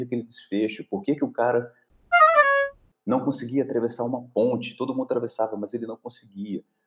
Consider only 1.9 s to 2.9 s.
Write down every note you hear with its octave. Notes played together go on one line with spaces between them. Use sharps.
F5
D#5
E5
D5
C#5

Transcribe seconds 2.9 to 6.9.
não conseguia atravessar uma ponte, todo mundo atravessava, mas ele não conseguia.